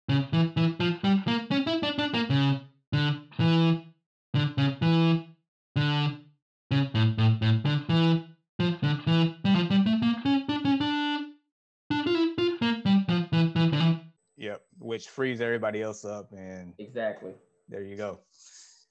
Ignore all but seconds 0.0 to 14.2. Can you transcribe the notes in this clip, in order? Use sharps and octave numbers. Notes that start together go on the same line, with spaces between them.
C#3
E3
E3
F3
G3
A#3
C#4
E4
D4
D4
A#3
C#3
D3
E3
D3
C#3
E3
D3
C#3
A2
A2
A2
D3
E3
F3
D3
E3
G3
F3
G3
A3
A#3
C#4
D4
C#4
D4
D4
F4
E4
F4
A#3
G3
F3
E3
E3
D3
E3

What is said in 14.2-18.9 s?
Yep, which frees everybody else up, and exactly there you go.